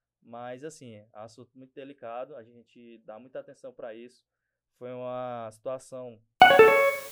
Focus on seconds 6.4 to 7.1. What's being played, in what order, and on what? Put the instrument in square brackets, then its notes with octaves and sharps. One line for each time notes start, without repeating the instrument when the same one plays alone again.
[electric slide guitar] F#5
C#5
A4
C#5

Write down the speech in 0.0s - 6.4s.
Mas, assim, é um assunto muito delicado, a gente dá muita atenção para isso. Foi uma situação